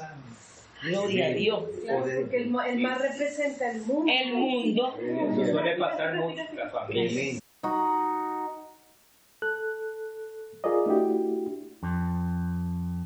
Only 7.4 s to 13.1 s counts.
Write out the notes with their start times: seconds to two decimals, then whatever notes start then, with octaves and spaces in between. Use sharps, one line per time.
7.63 D#4 F#4
9.42 A4 F#6
10.64 F4 G#4 A#4 D5 D#5
10.86 A3 D4 E4 F#4 G4
11.83 F2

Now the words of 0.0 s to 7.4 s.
Gloria a Dios. Claro, porque el, ma- el mar representa el mundo. El mundo, Eso suele pasar mucho la familia.